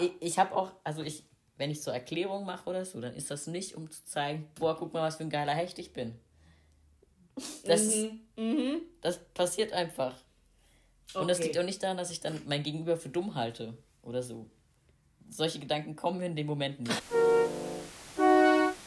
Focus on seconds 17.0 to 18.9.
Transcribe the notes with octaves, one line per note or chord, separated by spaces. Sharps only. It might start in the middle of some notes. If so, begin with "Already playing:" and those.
D3 F3 B3 F#4 A#4
D#4 F#4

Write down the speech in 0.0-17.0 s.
Ich, ich habe auch, also ich, wenn ich so Erklärungen mache oder so, dann ist das nicht, um zu zeigen, boah, guck mal, was für ein geiler Hecht ich bin. Das, ist, das passiert einfach. Und das Okay. liegt auch nicht daran, dass ich dann mein Gegenüber für dumm halte oder so. Solche Gedanken kommen mir in dem Moment nicht.